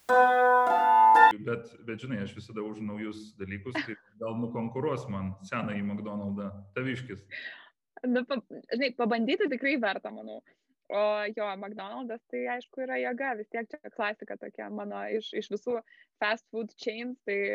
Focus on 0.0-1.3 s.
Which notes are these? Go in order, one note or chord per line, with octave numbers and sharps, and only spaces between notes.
B3
F5 A5
A#4 G#5 A5